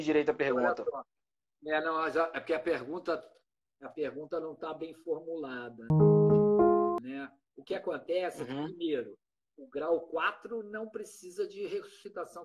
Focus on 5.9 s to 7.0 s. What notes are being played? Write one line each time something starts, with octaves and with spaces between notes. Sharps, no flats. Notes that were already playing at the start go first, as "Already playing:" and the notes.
Already playing: D#3
G#3
G#3
F4